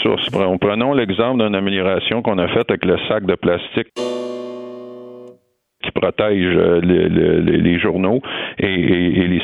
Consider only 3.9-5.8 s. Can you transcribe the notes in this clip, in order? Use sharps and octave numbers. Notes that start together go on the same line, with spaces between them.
B2 A3 D4 F4